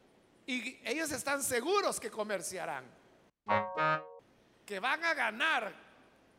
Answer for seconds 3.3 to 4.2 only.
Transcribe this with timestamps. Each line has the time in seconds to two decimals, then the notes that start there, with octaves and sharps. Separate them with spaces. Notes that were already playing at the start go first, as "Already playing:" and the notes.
3.48 G#2 G#3 C#5 F#5 A#5 C#6
3.77 D#3 D#4 A#4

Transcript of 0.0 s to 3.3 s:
Y ellos están seguros que comerciarán,